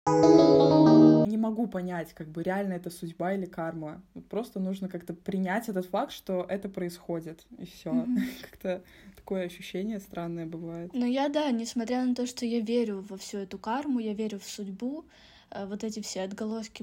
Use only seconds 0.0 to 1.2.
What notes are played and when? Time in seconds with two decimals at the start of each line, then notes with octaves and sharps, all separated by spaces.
0.07 D#3 G#4 B4
0.23 D#3 E4 G#4
0.38 D#3 C#4 E4
0.54 D#3
0.60 C#4
0.70 D#3 D#4
0.86 A#3 D#4 G4
1.02 A#3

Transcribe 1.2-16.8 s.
не могу понять, как бы реально это судьба или карма. Вот просто нужно как-то принять этот факт, что это происходит, и все. Mm-hmm. как-то такое ощущение странное бывает. Ну я да, несмотря на то, что я верю во всю эту карму, я верю в судьбу, вот эти все отголоски